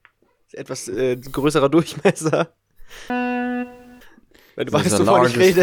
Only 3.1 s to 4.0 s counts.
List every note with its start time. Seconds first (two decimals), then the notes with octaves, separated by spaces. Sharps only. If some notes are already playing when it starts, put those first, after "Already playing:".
Already playing: B3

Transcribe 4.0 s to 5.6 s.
Wenn du weißt, wovon ich rede.